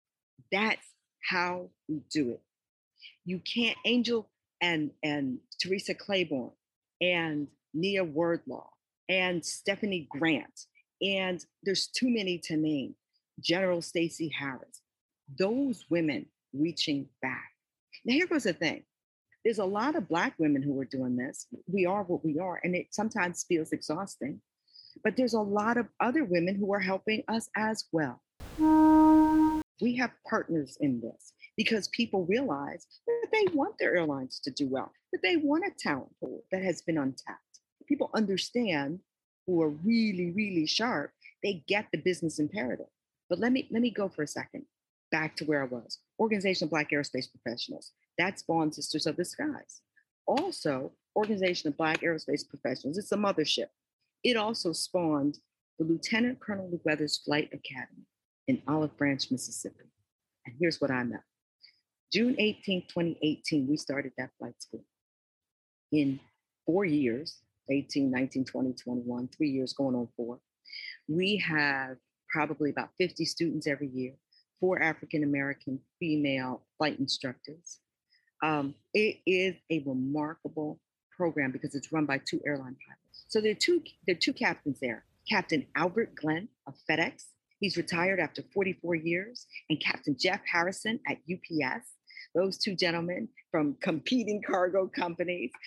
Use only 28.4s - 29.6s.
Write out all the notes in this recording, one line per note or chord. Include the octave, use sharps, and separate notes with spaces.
D#4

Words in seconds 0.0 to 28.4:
that's how we do it. You can't, Angel and, and Theresa Claiborne and Nia Wordlaw and Stephanie Grant, and there's too many to name. General Stayce Harris, those women reaching back. Now, here goes the thing there's a lot of Black women who are doing this. We are what we are, and it sometimes feels exhausting. But there's a lot of other women who are helping us as well.